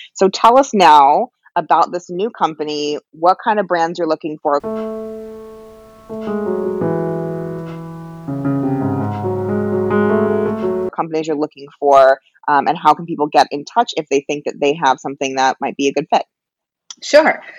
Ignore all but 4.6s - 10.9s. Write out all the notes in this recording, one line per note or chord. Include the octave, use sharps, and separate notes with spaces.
A3
A3
G#3
F#3
F#3
E3
C#3
C#3
C3
G#2
G#2
F#3
G#3
F#3
G#3
A3
A3
A3
F#3